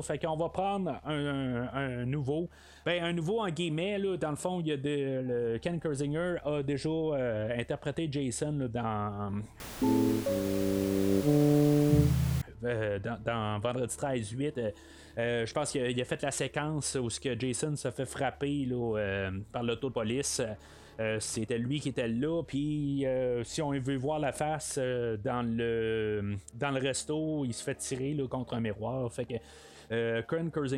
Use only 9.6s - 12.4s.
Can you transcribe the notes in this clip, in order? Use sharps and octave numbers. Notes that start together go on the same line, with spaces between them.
A2 C4 G#4 A5
G2 C#5
D3
D#2 C3 E3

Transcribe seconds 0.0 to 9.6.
Fait qu'on va prendre un, nouveau. Ben un nouveau en guillemets là, dans le fond il y a le Ken Kersinger a déjà euh, interprété Jason là, dans,